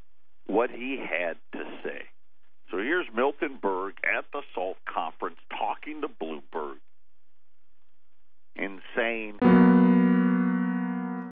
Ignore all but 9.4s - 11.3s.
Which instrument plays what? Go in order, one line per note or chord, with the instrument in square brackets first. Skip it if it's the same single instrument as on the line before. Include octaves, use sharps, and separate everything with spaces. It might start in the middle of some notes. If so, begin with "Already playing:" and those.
[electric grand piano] F#3 A#3 B3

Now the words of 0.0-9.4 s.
what he had to say. So here's Milton Berg at the SALT conference talking to Bloomberg and saying,